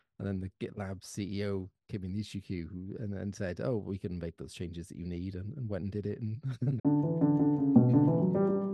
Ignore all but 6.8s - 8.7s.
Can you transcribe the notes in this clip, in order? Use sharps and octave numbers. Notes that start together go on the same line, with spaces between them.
D3
E3
D3
D3
C#3
B2
D3
E3
F#3
G3
G3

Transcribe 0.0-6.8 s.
and then the GitLab CEO came in the issue queue and, and said, "Oh, we can make those changes that you need," and, and went and did it, and, and